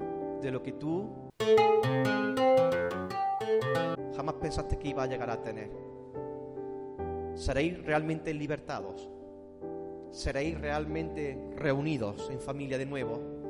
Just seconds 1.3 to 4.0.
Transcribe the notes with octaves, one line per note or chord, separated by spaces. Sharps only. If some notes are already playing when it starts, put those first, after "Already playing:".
A3
G#4
C3
G#3
C4
E3
F2
F#2
G4
A3
C3
E3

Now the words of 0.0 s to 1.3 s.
de lo que tú